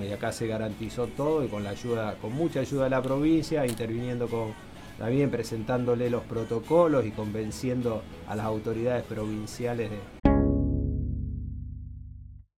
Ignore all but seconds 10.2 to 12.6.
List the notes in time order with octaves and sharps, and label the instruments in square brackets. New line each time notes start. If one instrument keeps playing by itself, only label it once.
[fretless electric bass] G1 C#2 G#3 C#4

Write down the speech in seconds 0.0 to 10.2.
y acá se garantizó todo y con la ayuda, con mucha ayuda de la provincia, interviniendo con también presentándole los protocolos y convenciendo a las autoridades provinciales